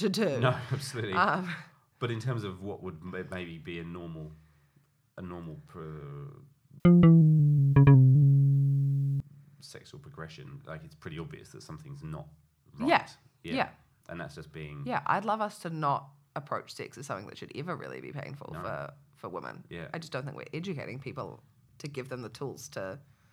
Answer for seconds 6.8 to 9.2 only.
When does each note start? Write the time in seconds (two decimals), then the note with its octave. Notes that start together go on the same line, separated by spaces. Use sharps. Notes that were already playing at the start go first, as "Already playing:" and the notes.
6.85 F3
7.03 E3
7.21 D#3
7.39 D3
7.58 C#3
7.76 C#3
7.87 C#3
7.94 C3
8.15 D3
8.22 C#3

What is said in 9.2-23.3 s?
sexual progression, like it's pretty obvious that something's not right. Yeah, yeah. And that's just being. Yeah, I'd love us to not approach sex as something that should ever really be painful No. for, for women. Yeah. I just don't think we're educating people to give them the tools to